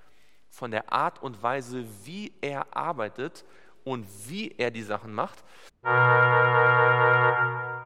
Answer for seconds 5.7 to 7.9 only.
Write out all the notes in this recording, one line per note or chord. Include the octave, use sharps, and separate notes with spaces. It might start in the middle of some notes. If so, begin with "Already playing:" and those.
B2 A#4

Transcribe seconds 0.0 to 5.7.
Von der Art und Weise, wie er arbeitet und wie er die Sachen macht.